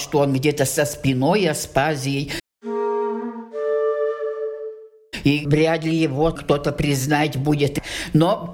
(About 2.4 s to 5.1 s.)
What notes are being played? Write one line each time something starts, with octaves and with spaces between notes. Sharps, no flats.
A#3 G#4
A4 D5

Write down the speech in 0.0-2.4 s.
что он где-то со спиной Аспазии,